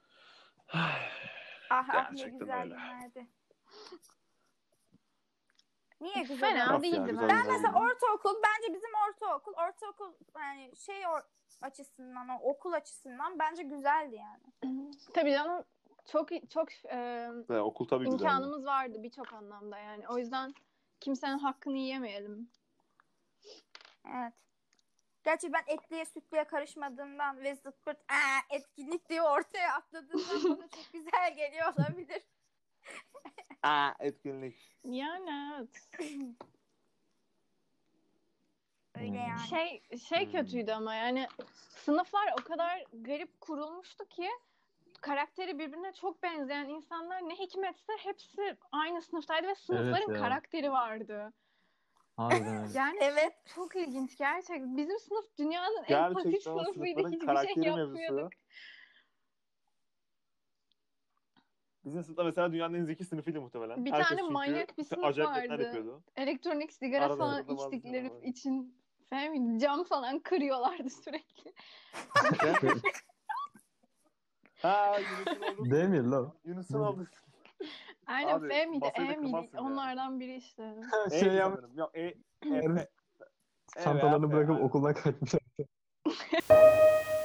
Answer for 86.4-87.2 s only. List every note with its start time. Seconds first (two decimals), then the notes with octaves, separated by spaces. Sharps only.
86.50 D#5